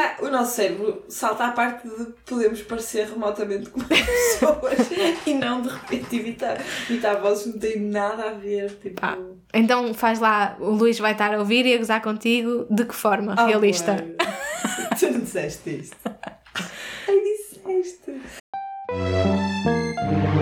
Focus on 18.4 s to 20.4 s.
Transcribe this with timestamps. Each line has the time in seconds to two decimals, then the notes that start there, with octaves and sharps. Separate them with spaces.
18.54 G5
18.89 F#2 B4 E5
19.25 G3 A5
19.65 E2 A#3 G#6 C7
19.97 C2 G2 D3 D#3 F5